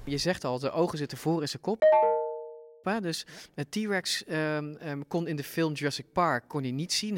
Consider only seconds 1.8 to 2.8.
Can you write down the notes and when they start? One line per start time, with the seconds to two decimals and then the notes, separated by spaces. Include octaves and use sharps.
1.82 D#5
1.92 A5
2.02 A#4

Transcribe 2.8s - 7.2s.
Hè? Dus T-Rex um, um, kon in de film Jurassic Park kon hij niet zien.